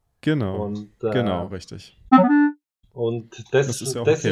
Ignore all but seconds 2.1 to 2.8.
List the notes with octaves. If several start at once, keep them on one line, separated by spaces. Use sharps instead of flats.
C4
F#3
B3
D4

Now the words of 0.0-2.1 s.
Genau. Und, äh, genau, richtig.